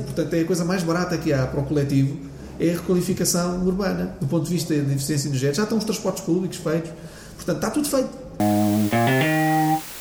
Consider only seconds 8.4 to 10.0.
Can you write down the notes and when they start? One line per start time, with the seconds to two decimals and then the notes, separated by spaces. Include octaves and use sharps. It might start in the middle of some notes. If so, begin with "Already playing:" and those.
Already playing: G#2
8.93 A#2
9.07 C3
9.21 D#3